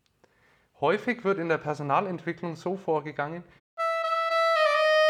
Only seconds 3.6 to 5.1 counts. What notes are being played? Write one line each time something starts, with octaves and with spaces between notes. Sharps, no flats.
E5
E5
E5
D#5
D5
D#5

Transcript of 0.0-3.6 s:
Häufig wird in der Personalentwicklung so vorgegangen,